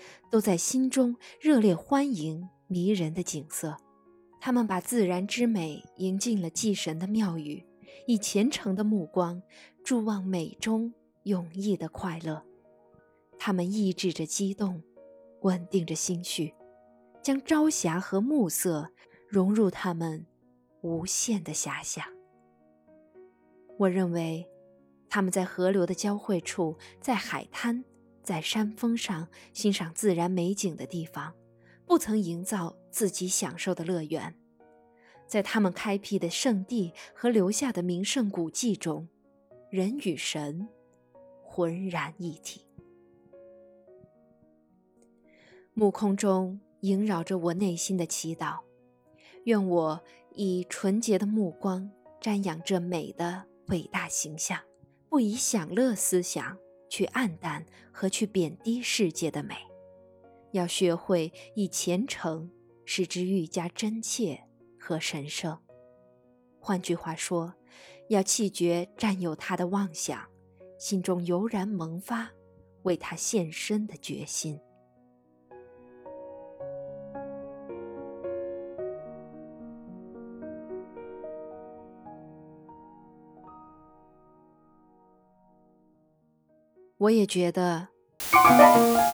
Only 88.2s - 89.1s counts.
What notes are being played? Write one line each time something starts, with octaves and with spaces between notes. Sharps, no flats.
F#5 C6 D6 C#7
B3 F5 G#5 D6
D5 D#5 F5 A5 B5
A#3
F5 G#5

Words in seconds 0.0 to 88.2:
都在心中热烈欢迎迷人的景色。他们把自然之美迎进了祭神的庙宇，以虔诚的目光注望美中永逸的快乐。他们抑制着激动，稳定着心绪，将朝霞和暮色融入他们无限的遐想。我认为。他们在河流的交汇处，在海滩，在山峰上欣赏自然美景的地方，不曾营造自己享受的乐园。在他们开辟的圣地和留下的名胜古迹中，人与神浑然一体。目空中萦绕着我内心的祈祷，愿我以纯洁的目光瞻仰这美的伟大形象。不以享乐思想去暗淡和去贬低世界的美，要学会以虔诚使之愈加真切和神圣。换句话说，要弃绝占有他的妄想，心中油然萌发为他献身的决心。我也觉得，